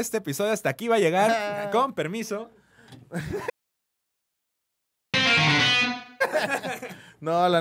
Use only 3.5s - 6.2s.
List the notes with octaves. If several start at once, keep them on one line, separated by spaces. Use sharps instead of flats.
C4
A#3
D#3
D3
B3